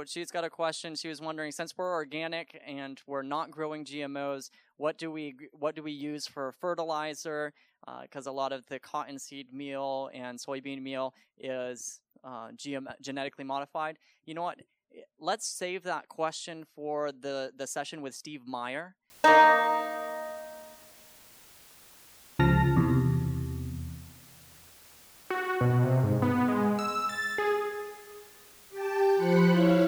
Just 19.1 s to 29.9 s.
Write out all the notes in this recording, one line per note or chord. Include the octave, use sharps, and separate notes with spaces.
A#3 D#4
C#2 C#3 F3 A5 F6 A#6
E2 C3
F#4
B2
C3
G#2
B3
G#3
E6
A6
G#4
G4 G5 A5
F3 C5 B5 F#6 C#7
E4 C#5 F5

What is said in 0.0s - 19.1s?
she's got a question. She was wondering, since we're organic and we're not growing GMOs, what do we what do we use for fertilizer? Because a lot of the cottonseed meal and soybean meal is uh, GM, genetically modified. You know what? Let's save that question for the the session with Steve Meyer.